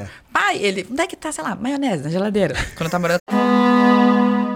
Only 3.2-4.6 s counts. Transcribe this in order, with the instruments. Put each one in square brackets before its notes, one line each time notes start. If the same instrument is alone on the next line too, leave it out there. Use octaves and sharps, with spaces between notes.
[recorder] G#3 [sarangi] B3